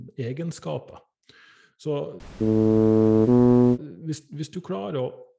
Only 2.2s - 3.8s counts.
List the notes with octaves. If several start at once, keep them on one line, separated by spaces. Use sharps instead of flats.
A2
B2